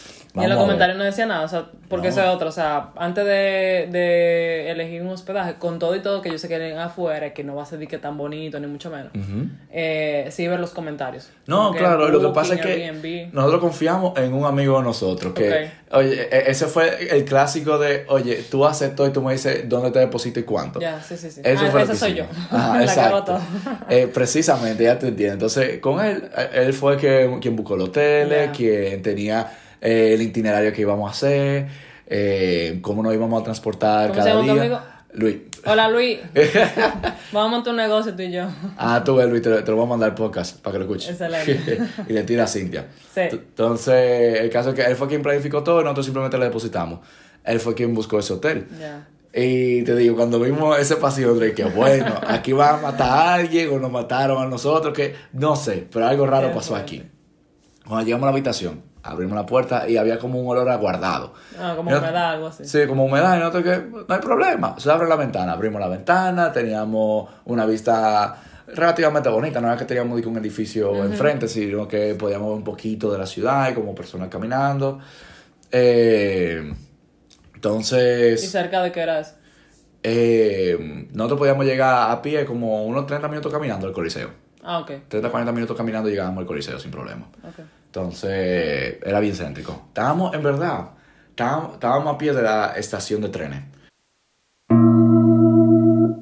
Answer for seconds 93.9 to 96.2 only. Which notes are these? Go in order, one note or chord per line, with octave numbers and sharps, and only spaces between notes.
A#2 E4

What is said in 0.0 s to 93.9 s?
y en los comentarios no decía nada, o sea, porque eso es otro, o sea, antes de, de, elegir un hospedaje, con todo y todo que yo sé que quieren afuera, que no va a ser que tan bonito, ni mucho menos, eh, sí ver los comentarios. No, claro, lo que pasa es que nosotros confiamos en un amigo de nosotros, que, oye, e, ese fue el clásico de, oye, tú haces todo y tú me dices dónde te deposito y cuánto. Ya, sí, sí, sí. Eso ah, ese soy yo. Ajá, exacto. eh, precisamente, ya te entiendo. Entonces, con él, él fue que, quien buscó el hotel, quien tenía eh, el itinerario que íbamos a hacer, eh, cómo nos íbamos a transportar ¿Cómo cada día. Luis. Hola Luis. Vamos a montar un negocio tú y yo. Ah, tú ves Luis, te, lo voy a mandar podcast para que lo escuches. Excelente. y le tira a Cintia. Sí. Entonces, el caso es que él fue quien planificó todo y nosotros simplemente le depositamos. Él fue quien buscó ese hotel. Ya. Y te digo, cuando vimos ese pasillo, que bueno, aquí va a matar a alguien o nos mataron a nosotros, que no sé, pero algo raro pasó aquí. Cuando llegamos a la habitación, abrimos la puerta y había como un olor aguardado. Ah, como humedad, algo así. Sí, como humedad, y nosotros que no hay problema. Se abre la ventana, abrimos la ventana, teníamos una vista relativamente bonita, no era que teníamos un edificio enfrente, sino que podíamos ver un poquito de la ciudad y como personas caminando. Eh, entonces... ¿Y cerca de qué era eso? Eh, nosotros podíamos llegar a pie como unos 30 minutos caminando al Coliseo. Ah, ok. 30, 40 minutos caminando y llegábamos al Coliseo sin problema. Okay. Entonces, era bien céntrico. Estábamos, en verdad, estábamos, a pie de la estación de trenes.